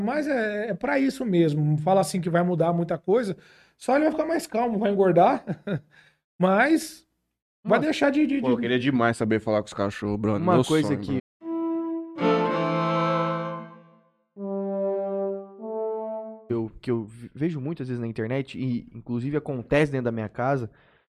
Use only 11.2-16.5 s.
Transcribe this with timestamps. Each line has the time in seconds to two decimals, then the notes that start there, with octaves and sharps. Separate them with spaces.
11.43 E4
12.18 F3 A3 D4 A4
12.49 E3 A3 C5
14.39 G3
15.60 A3